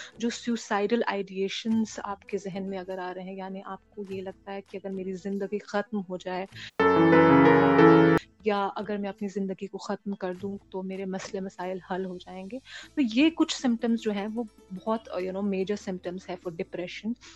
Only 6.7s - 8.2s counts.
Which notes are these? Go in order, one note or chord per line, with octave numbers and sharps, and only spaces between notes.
F#2 A4
E3
F#2 B4
C#3
F#2 A#4
C#3
E3 A4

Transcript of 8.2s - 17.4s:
یا اگر میں اپنی زندگی کو ختم کر دوں تو میرے مسئلے مسائل حل ہو جائیں گے۔ تو یہ کچھ سمٹمس جو ہیں وہ بہت یو نو میجر سمٹمس ہے for depression